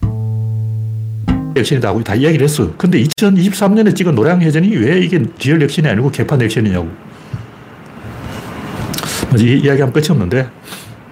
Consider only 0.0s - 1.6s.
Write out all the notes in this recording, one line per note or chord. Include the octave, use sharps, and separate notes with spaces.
A2
D#3 C4